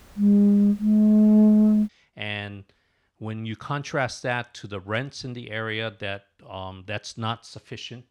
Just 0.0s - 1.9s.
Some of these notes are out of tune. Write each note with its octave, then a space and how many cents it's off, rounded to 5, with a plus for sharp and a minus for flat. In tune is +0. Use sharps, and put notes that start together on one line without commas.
G#3 -35
G#3 +40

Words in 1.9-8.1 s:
and when you contrast that to the rents in the area, that um, that's not sufficient